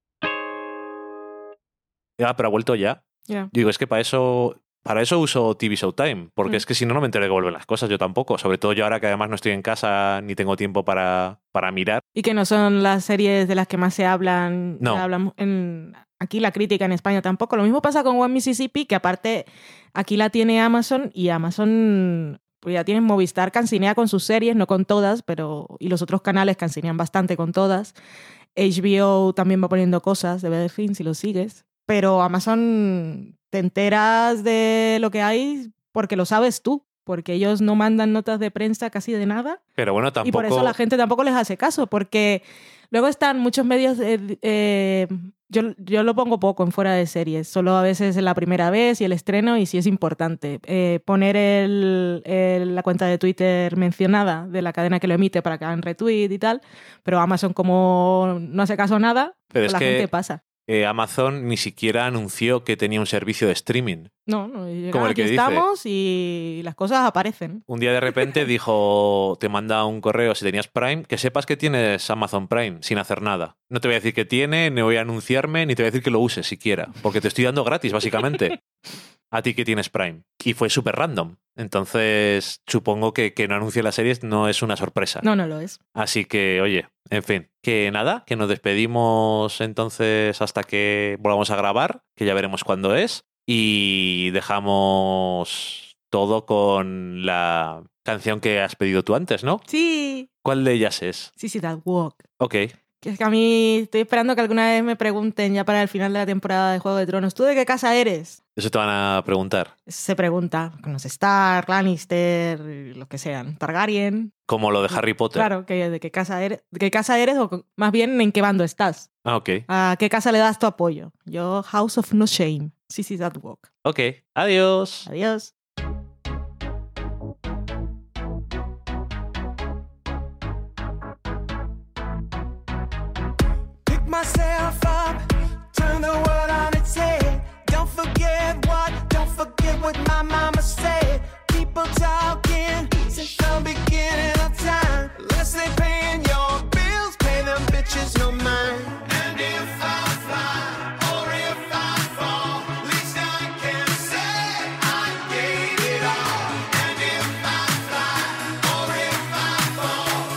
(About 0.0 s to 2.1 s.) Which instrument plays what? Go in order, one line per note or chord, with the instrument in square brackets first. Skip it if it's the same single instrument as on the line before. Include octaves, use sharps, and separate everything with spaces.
[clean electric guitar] D#4 G#4 C5 C#5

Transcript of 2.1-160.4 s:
ah, pero ha vuelto ya. Ya. Digo, es que para eso, para eso uso TV Showtime, porque Mm. es que si no, no me entero de que vuelven las cosas, yo tampoco. Sobre todo yo ahora que además no estoy en casa ni tengo tiempo para, para mirar. Y que no son las series de las que más se hablan. No. se hablan en, aquí la crítica en España tampoco. Lo mismo pasa con One Mississippi, que aparte aquí la tiene Amazon y Amazon pues ya tienen Movistar cancinea con sus series, no con todas, pero y los otros canales cancinean bastante con todas. HBO también va poniendo cosas de Better Things si lo sigues. Pero Amazon te enteras de lo que hay porque lo sabes tú, porque ellos no mandan notas de prensa casi de nada. Pero bueno, tampoco. Y por eso la gente tampoco les hace caso, porque luego están muchos medios. eh, eh, yo, yo lo pongo poco en fuera de series, solo a veces la primera vez y el estreno, y sí es importante. Eh, poner el- el- la cuenta de Twitter mencionada de la cadena que lo emite para que hagan retweet y tal, pero Amazon, como no hace caso a nada, Pero pues la que- gente pasa. Eh, Amazon ni siquiera anunció que tenía un servicio de streaming. No, no, y Como el aquí que dice. estamos y las cosas aparecen. Un día de repente dijo, te manda un correo si tenías Prime, que sepas que tienes Amazon Prime sin hacer nada. No te voy a decir que tiene, ni voy a anunciarme, ni te voy a decir que lo uses siquiera, porque te estoy dando gratis, básicamente. A ti que tienes Prime. Y fue súper random. Entonces, supongo que que no anuncie las series no es una sorpresa. No, no lo es. Así que, oye, en fin, que nada, que nos despedimos entonces hasta que volvamos a grabar, que ya veremos cuándo es, y dejamos todo con la canción que has pedido tú antes, ¿no? Sí, ¿Cuál de ellas es? sí, sí, that walk. Ok, Que es que a mí estoy esperando que alguna vez me pregunten ya para el final de la temporada de Juego de Tronos, ¿tú de qué casa eres? eso te van a preguntar. Se pregunta, con los Stark, Lannister, los que sean, Targaryen. Como lo de Harry Potter. Claro, que de qué casa eres, de qué casa eres o más bien en qué bando estás. Ah, ok. ¿A qué casa le das tu apoyo? Yo, House of No Shame. Sí, sí, that walk. Ok, adiós. Adiós. What my mama said. People talking